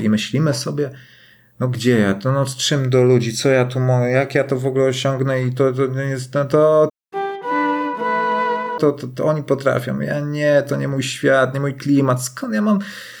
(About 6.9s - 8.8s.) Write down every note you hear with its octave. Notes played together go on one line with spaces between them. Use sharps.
G4
D4 B4
A3 B4